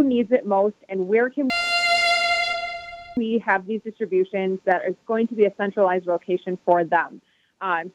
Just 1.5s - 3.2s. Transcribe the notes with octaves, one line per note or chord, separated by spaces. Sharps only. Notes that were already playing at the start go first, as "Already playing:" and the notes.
Already playing: F5